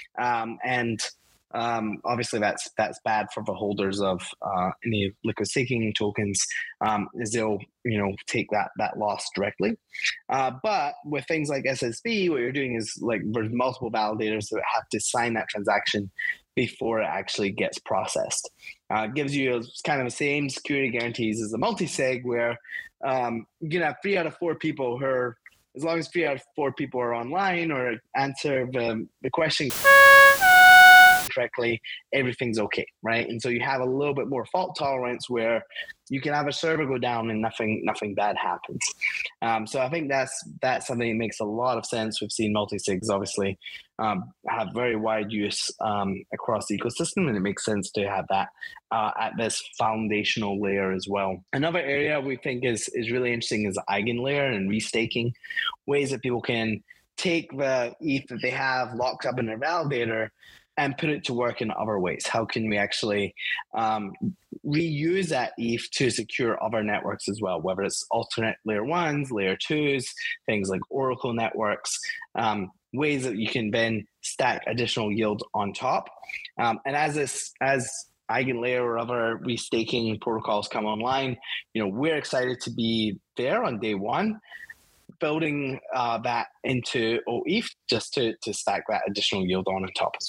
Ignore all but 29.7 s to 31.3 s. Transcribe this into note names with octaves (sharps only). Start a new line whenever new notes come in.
C#5
F#5